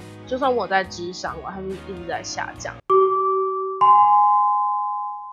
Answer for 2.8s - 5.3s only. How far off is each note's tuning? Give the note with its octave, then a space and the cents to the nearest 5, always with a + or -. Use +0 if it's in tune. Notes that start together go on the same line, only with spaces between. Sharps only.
G4 -45 D6 -15
G#5 +0 C6 -30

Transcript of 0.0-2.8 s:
就算我在智商，我还是一直在下降。